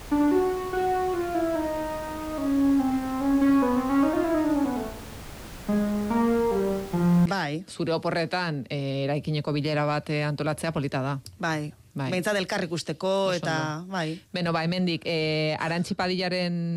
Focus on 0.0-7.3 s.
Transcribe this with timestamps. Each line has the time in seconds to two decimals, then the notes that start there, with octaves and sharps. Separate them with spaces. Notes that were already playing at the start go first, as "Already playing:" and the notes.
0.11 D4
0.31 F#4
0.73 F#4
1.13 F4
1.34 E4
1.55 D#4
2.38 C#4
2.79 C4
3.21 C#4
3.41 C#4
3.62 B3
3.76 C4
3.89 C#4
4.03 D#4
4.13 F4
4.24 E4
4.34 D#4
4.44 D4
4.55 C#4
4.65 B3
4.76 A3
5.68 G#3
6.10 A#3
6.51 G3
6.93 F3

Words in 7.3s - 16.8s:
Bai. Zure oporretan e, eraikineko bilera bat antolatzea polita da. bai, Bai. behintzat elkarrik usteko, eta, bai. Beno, ba, hemendik, e, arantxipadilaren